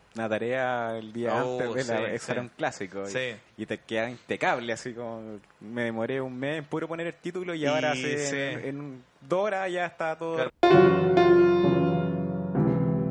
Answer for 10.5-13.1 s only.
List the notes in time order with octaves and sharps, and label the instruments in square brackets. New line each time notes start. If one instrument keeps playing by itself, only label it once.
[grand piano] F4
[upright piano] F#2 C#3 E3 [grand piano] F#4
[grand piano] F4
[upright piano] F#2 C#3 E3
C#2 C3 E3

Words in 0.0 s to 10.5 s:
una tarea el día Oh, antes de la... sí, Eso sí. era un clásico. y- Sí. Y, te queda impecable, así como... Me demoré un mes en puro poner el título y, ahora hace- en, en dos horas ya está todo Claro.